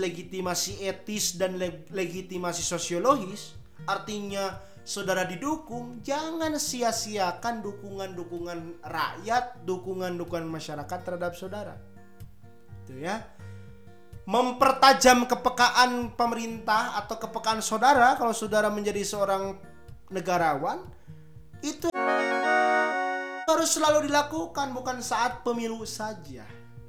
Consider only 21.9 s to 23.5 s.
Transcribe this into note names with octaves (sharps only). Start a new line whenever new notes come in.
A#3 C#4 F#4 C#5
D#5 G#5
F#5 A#5
G#5 C#6
A#3 D#4 F#4 F#5 A#5
C#4 F#4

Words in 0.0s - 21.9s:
legitimasi etis dan leg legitimasi sosiologis, artinya saudara didukung, jangan sia-siakan dukungan-dukungan rakyat, dukungan-dukungan masyarakat terhadap saudara. Itu ya. Mempertajam kepekaan pemerintah atau kepekaan saudara kalau saudara menjadi seorang negarawan itu